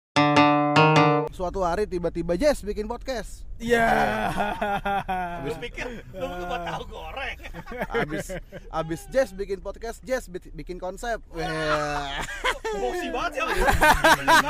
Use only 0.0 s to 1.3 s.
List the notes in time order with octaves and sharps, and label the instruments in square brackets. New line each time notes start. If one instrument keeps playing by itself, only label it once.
[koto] D3
D3
D#3
D3